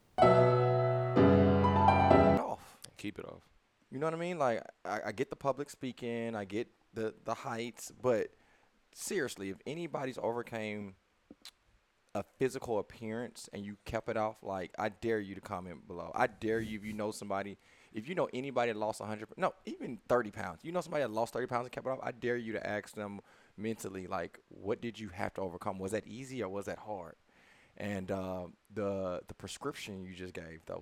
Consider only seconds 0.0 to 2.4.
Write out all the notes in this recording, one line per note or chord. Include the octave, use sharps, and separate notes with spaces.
F#5
B2 F#3 B3 E5
F#2 C#3 G3 B3
B5
A5
G5
F#5
E2 C#3 G3 B3 E5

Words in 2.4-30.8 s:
off. Keep it off. You know what I mean? Like I, I get the public speaking, I get the the heights, but seriously, if anybody's overcame a physical appearance and you kept it off, like I dare you to comment below. I dare you if you know somebody, if you know anybody that lost 100, no, even 30 pounds. You know somebody that lost 30 pounds and kept it off. I dare you to ask them mentally, like, what did you have to overcome? Was that easy or was that hard? And uh, the the prescription you just gave that